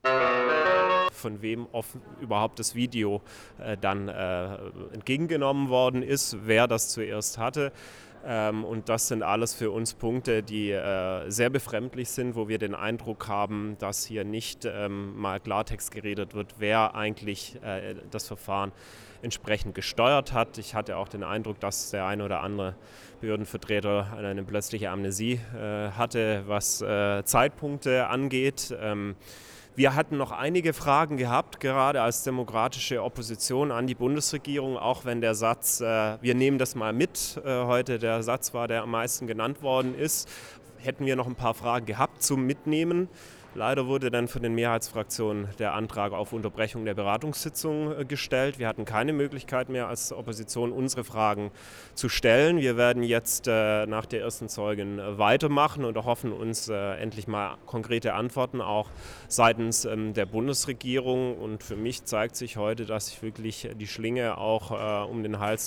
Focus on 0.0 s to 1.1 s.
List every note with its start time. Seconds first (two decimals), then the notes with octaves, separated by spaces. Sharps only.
0.05 C3
0.19 B2
0.48 D#3
0.65 F#3
0.88 C#5